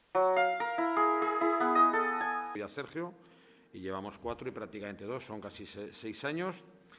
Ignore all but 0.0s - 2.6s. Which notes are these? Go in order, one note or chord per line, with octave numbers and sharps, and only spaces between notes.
F#3
F5
A#4
E4
G#4
G#4
E4
B3
D#5
A4
G#5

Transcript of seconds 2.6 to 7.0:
ya Sergio, y llevamos cuatro y prácticamente dos, son casi seis años.